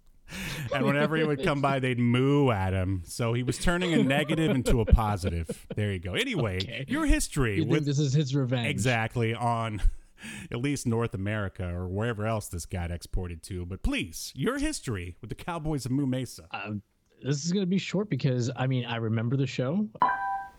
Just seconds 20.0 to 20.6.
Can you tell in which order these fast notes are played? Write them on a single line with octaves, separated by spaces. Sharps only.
B5 G5 G6